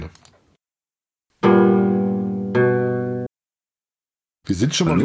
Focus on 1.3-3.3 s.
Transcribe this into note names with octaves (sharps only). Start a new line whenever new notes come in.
G2 A#2 G3 B3
B2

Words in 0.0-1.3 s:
Ne?